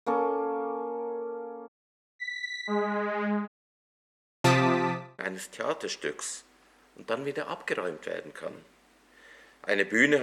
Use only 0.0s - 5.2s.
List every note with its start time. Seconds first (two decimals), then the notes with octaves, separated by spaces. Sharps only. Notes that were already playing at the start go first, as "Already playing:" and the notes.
0.06 A#3 C#4 A4
2.19 B6
2.67 G#3
4.44 C3 F3 A5 D6 D#6 B6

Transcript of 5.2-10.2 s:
eines Theaterstücks und dann wieder abgeräumt werden kann. Eine Bühne